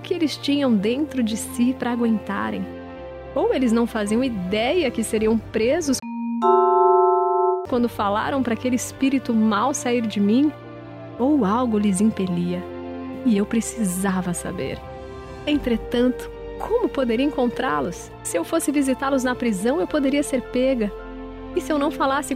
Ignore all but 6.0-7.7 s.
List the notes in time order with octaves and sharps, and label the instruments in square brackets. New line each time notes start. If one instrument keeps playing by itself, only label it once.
[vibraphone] A#3
F#4 G4 F5 A5 C6 E6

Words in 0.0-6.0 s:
que eles tinham dentro de si para aguentarem? Ou eles não faziam ideia que seriam presos